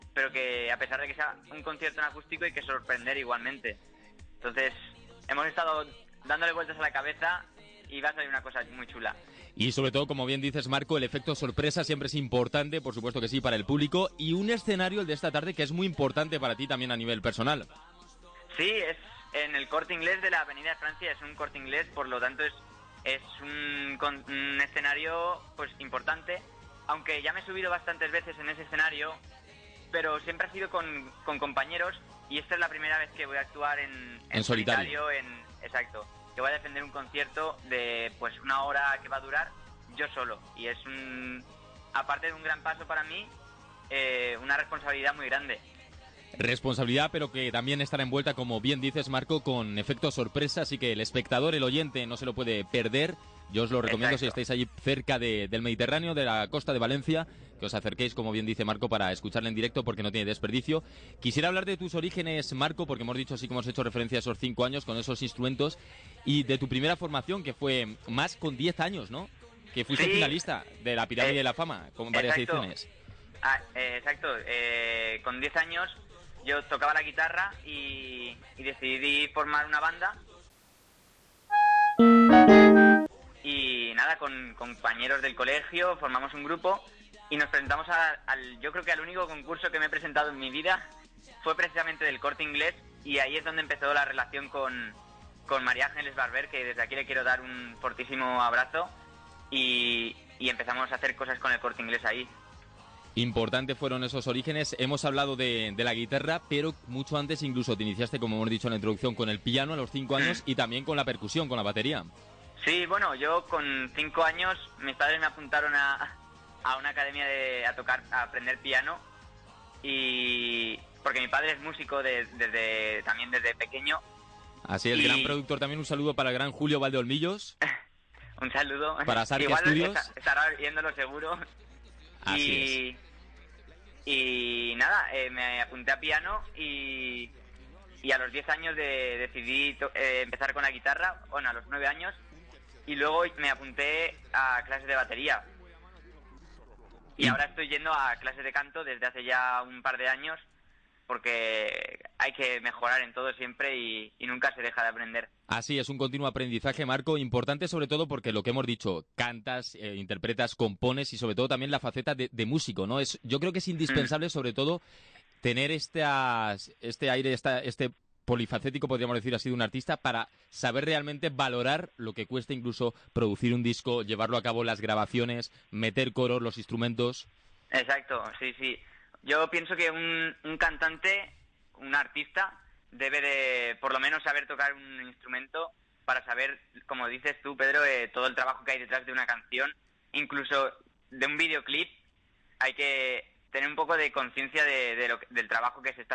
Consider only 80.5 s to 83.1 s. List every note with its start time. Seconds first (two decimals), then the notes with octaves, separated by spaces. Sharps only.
81.52 G#5
81.99 A#3 E5
82.29 D#4 C#5 F#5
82.48 A3 D#4 G4 G#4 D#5
82.75 G5